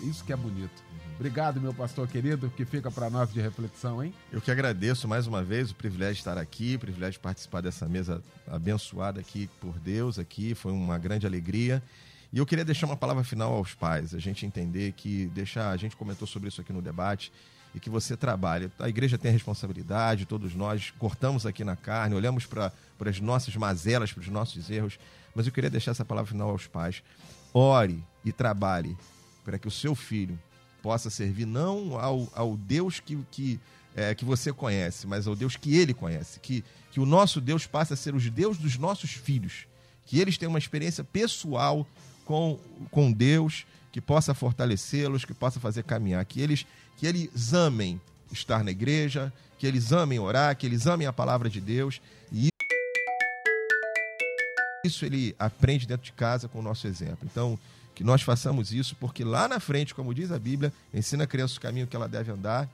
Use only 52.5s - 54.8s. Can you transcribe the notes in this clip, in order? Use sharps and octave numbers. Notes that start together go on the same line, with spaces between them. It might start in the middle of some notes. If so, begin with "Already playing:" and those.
C#7
B4 B6 D7
B6 D7
F#5
A6 C#7
A4 G#6 B6
F#6 A6
E5
B6 D7
B4 C#7 E7
A6 C#7
F#5 F#6 A6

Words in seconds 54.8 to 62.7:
isso ele aprende dentro de casa com o nosso exemplo. Então, que nós façamos isso, porque lá na frente, como diz a Bíblia, ensina a criança o caminho que ela deve andar